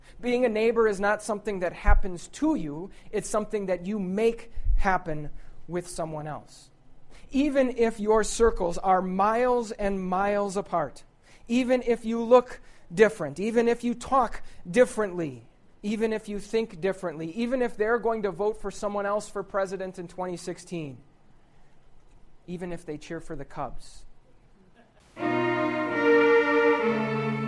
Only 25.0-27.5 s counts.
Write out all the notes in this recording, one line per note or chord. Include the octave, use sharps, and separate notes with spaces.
B2 D#4 F4
D4 A#4
C#3 A3 A4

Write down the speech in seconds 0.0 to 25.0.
Being a neighbor is not something that happens to you, it's something that you make happen with someone else even if your circles are miles and miles apart, even if you look different, even if you talk differently, even if you think differently, even if they're going to vote for someone else for president in 2016, even if they cheer for the Cubs.